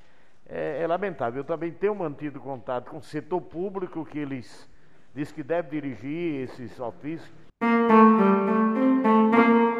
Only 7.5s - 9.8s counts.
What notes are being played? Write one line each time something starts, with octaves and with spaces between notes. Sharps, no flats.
A#3
A3
G3
A3
C4
A3
A#3